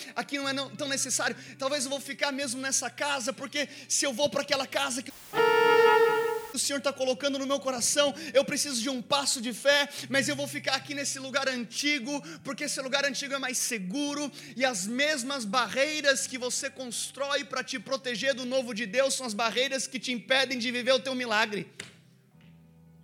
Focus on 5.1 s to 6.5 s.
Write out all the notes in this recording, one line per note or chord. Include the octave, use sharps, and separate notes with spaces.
A4 A#4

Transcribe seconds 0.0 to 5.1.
Aqui não é não, tão necessário. Talvez eu vou ficar mesmo nessa casa, porque se eu vou para aquela casa que